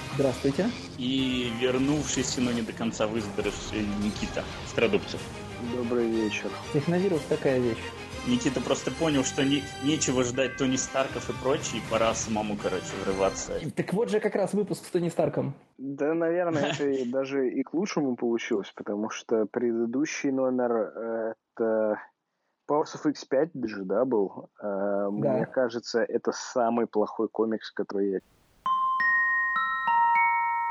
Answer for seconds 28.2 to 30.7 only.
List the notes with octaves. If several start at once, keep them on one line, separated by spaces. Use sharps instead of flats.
C6
A#6
E6
A#5
C#7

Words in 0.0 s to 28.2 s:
Здравствуйте. И вернувшийся, но не до конца выздоровевший Никита Страдубцев. Добрый вечер. Техновирус такая вещь. Никита просто понял, что не, нечего ждать Тони Старков и прочее, и пора самому, короче, врываться. Так вот же как раз выпуск с Тони Старком. Да, наверное, это даже и к лучшему получилось, потому что предыдущий номер э, это Powers of X5 же, да, был. Э, мне кажется, это самый плохой комикс, который я